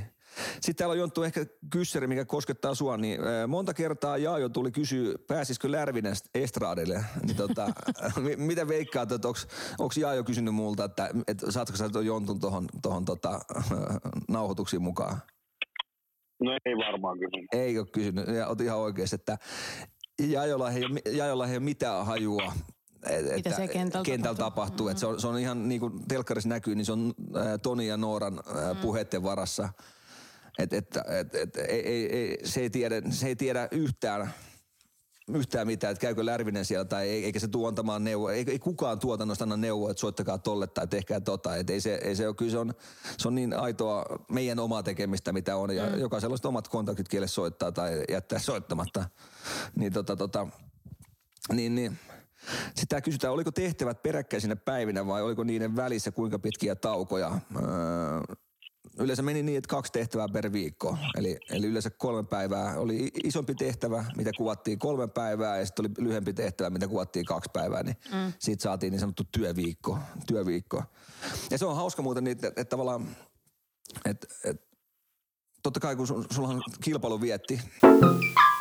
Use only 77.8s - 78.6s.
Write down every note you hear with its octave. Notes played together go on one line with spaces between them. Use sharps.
A#3 C#4 E4 F#4 A4 A#4
C3 F3 D#6
D7
B5 C6 D6 G#6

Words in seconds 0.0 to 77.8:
Sitten täällä on Jonttu ehkä kyssäri, mikä koskettaa sua, niin monta kertaa Jaajo tuli kysyä, pääsisikö Lärvinen estraadille. Niin tota, mi- mitä veikkaat, että onko Jaajo kysynyt multa, että, että saatko sä tuon Jontun tuohon tohon, tota, nauhoituksiin mukaan? No ei varmaan kysynyt. Ei ole kysynyt, ja oot ihan oikeassa, että Jajolla ei, ole, Jajolla ei ole mitään hajua. et- Mitä se kentällä kentällä tapahtuu. tapahtuu. Mm-hmm. Et se, on, se on ihan niin kuin telkkarissa näkyy, niin se on Toni ja Nooran äh, Mm. puheiden varassa. Et, et, et, et, ei, ei, ei, se, ei tiedä, se ei tiedä yhtään, yhtään mitään, että käykö Lärvinen siellä tai ei, eikä se tuo antamaan neuvoa. Ei, ei kukaan tuotannosta anna neuvoa, että soittakaa tolle tai tehkää tota. Et ei se, ei se ole, kyllä se on, se on niin aitoa meidän omaa tekemistä, mitä on. Ja mm. jokaisella on omat kontaktit, kelle soittaa tai jättää soittamatta. Niin tota, tota, niin, niin. Sitten tää kysytään, oliko tehtävät peräkkäisinä päivinä vai oliko niiden välissä kuinka pitkiä taukoja? Öö, yleensä meni niin, että kaksi tehtävää per viikko. Eli, eli yleensä kolme päivää. Oli isompi tehtävä, mitä kuvattiin kolme päivää ja sitten oli lyhempi tehtävä, mitä kuvattiin kaksi päivää. Niin mm. siitä saatiin niin sanottu työviikko. työviikko. Ja se on hauska muuten, niin, että, että tavallaan, että, että totta kai kun sulla on kilpailu vietti,